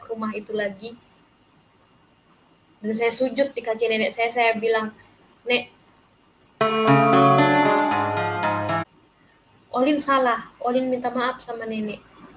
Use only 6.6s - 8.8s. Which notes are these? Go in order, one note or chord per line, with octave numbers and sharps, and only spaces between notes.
A3
C#3
F#3
D4
G#3
G#2
F3
G#2
E3